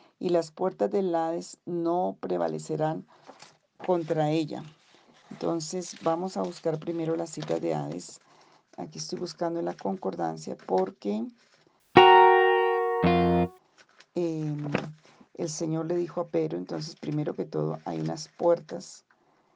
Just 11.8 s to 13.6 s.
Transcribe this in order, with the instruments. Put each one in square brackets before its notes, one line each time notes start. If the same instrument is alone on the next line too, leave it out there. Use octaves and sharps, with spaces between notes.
[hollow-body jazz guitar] F#4 [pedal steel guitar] A#4 A#5 [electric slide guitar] G5
[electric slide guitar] F2 F4